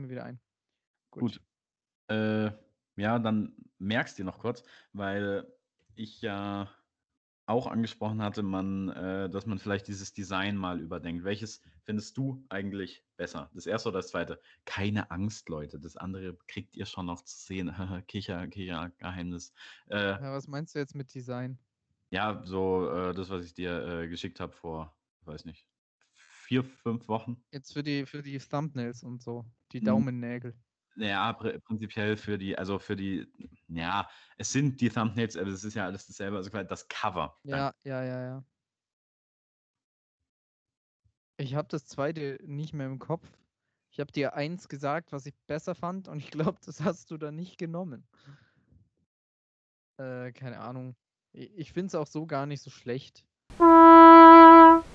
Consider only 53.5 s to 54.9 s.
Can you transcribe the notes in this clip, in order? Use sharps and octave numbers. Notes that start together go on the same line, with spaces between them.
E4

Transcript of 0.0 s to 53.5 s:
mir wieder ein. Gut. gut. Äh, ja, dann merkst du noch kurz, weil ich ja auch angesprochen hatte, man, äh, dass man vielleicht dieses Design mal überdenkt. Welches findest du eigentlich besser? Das erste oder das zweite? Keine Angst, Leute. Das andere kriegt ihr schon noch zu sehen. Kicher, Kicher, Geheimnis. Äh, ja, was meinst du jetzt mit Design? Ja, so äh, das, was ich dir äh, geschickt habe vor, weiß nicht, vier, fünf Wochen. Jetzt für die, für die Thumbnails und so, die mhm. Daumennägel. Ja, pr prinzipiell für die, also für die, ja, es sind die Thumbnails, aber es ist ja alles dasselbe, also das Cover. Ja, ja, ja, ja. Ich habe das zweite nicht mehr im Kopf. Ich habe dir eins gesagt, was ich besser fand, und ich glaube, das hast du da nicht genommen. Äh, keine Ahnung. Ich finde es auch so gar nicht so schlecht.